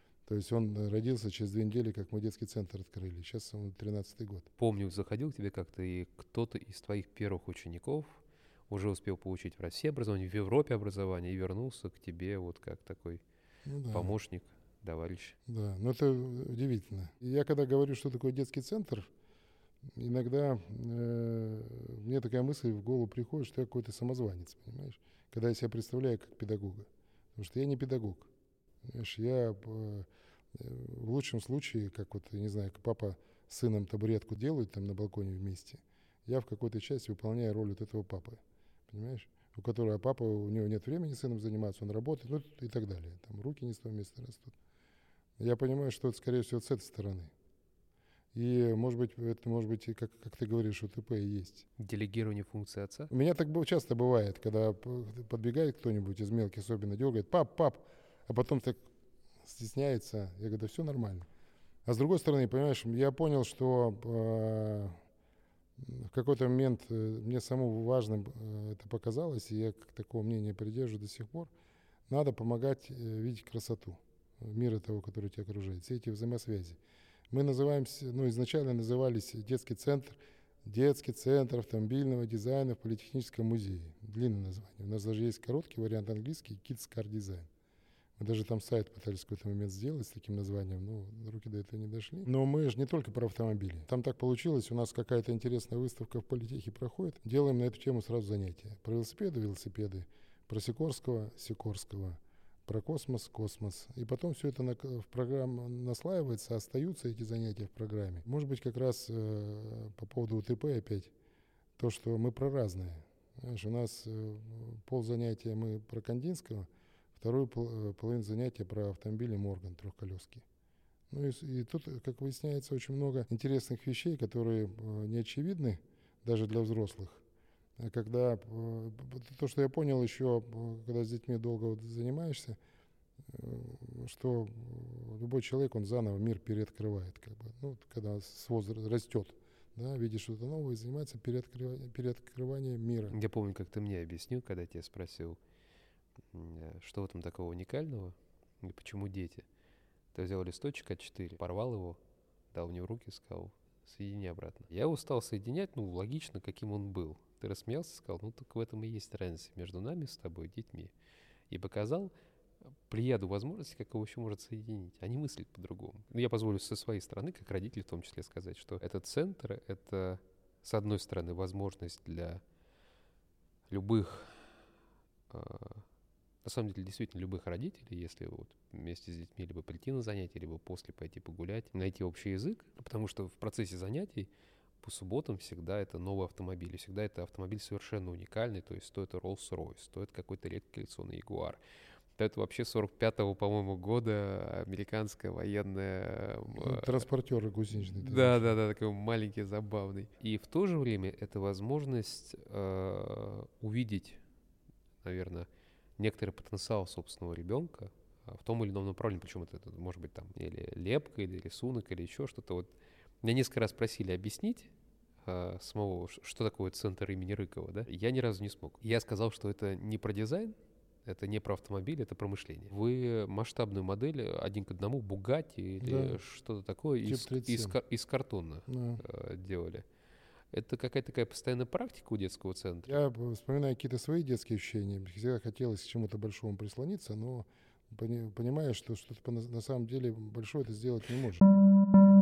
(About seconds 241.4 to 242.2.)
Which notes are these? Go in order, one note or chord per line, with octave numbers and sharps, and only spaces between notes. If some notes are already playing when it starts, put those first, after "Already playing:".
G3
G3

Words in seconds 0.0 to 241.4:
То есть он э, родился через две недели, как мы детский центр открыли. Сейчас ему 13 год. Помню, заходил к тебе как-то, и кто-то из твоих первых учеников уже успел получить в России образование, в Европе образование, и вернулся к тебе вот как такой Ну, да. помощник. товарищ. Да, но это удивительно. Я когда говорю, что такое детский центр, иногда э, мне такая мысль в голову приходит, что я какой-то самозванец, понимаешь? Когда я себя представляю как педагога. Потому что я не педагог. Понимаешь, я э, в лучшем случае, как вот, я не знаю, как папа с сыном табуретку делают там на балконе вместе, я в какой-то части выполняю роль вот этого папы. Понимаешь? у которого папа, у него нет времени сыном заниматься, он работает, ну и так далее. Там руки не с того места растут. Я понимаю, что это, скорее всего, с этой стороны. И, может быть, это, может быть, как, как ты говоришь, УТП и есть. Делегирование функции отца? У меня так часто бывает, когда подбегает кто-нибудь из мелких, особенно дергает, пап, пап, а потом так стесняется. Я говорю, да все нормально. А с другой стороны, понимаешь, я понял, что э, в какой-то момент э, мне самому важным э, это показалось, и я такого мнения придерживаюсь до сих пор, надо помогать видеть красоту мира того, который тебя окружает, все эти взаимосвязи. Мы называемся, ну, изначально назывались детский центр, детский центр автомобильного дизайна в Политехническом музее. Длинное название. У нас даже есть короткий вариант английский, Kids Car Design. Мы даже там сайт пытались в какой-то момент сделать с таким названием, но руки до этого не дошли. Но мы же не только про автомобили. Там так получилось, у нас какая-то интересная выставка в политехе проходит. Делаем на эту тему сразу занятия. Про велосипеды, велосипеды. Про Сикорского, Сикорского. Про космос, космос. И потом все это на, в программу наслаивается, остаются эти занятия в программе. Может быть, как раз э, по поводу УТП опять, то, что мы про разные. Знаешь, у нас э, пол занятия мы про Кандинского– Вторую э, половину занятия про автомобили Морган трехколески. Ну и, и тут, как выясняется, очень много интересных вещей, которые э, не очевидны даже для взрослых. А когда э, то, что я понял еще, когда с детьми долго вот занимаешься, что любой человек, он заново мир переоткрывает, как бы, ну, когда с возраста растет, да, видит что-то новое, занимается переоткрыванием, переоткрыванием мира. Я помню, как ты мне объяснил, когда я тебя спросил, что в этом такого уникального и почему дети? Ты взял листочек А4, порвал его, дал мне в руки, сказал, соедини обратно. Я устал соединять, ну, логично, каким он был. Ты рассмеялся, сказал, ну, так в этом и есть разница между нами с тобой, детьми. И показал прияду возможности, как его еще может соединить. Они мыслят по-другому. Ну, я позволю со своей стороны, как родитель в том числе, сказать, что этот центр— это, с одной стороны, возможность для любых э, на самом деле, действительно, любых родителей, если вот вместе с детьми либо прийти на занятия, либо после пойти погулять, найти общий язык, потому что в процессе занятий по субботам всегда это новый автомобиль, и всегда это автомобиль совершенно уникальный, то есть стоит Rolls-Royce, стоит какой-то редкий коллекционный Jaguar. Это вообще 45-го, по-моему, года американская военная... Ну, транспортеры гусеничные. Да, да, да, такой маленький, забавный. И в то же время это возможность э, увидеть, наверное, некоторый потенциал собственного ребенка а, в том или ином направлении, причем это, это может быть там или лепка, или рисунок, или еще что-то. Вот меня несколько раз просили объяснить э, самого, что такое центр имени Рыкова, да, я ни разу не смог. Я сказал, что это не про дизайн, это не про автомобиль, это про мышление. Вы масштабную модель один к одному, Бугати или да. что-то такое из, из, из картона да. э, делали. Это какая-то такая постоянная практика у детского центра? Я вспоминаю какие-то свои детские ощущения. Всегда хотелось к чему-то большому прислониться, но понимаешь, что что-то на самом деле большое ты сделать не можешь.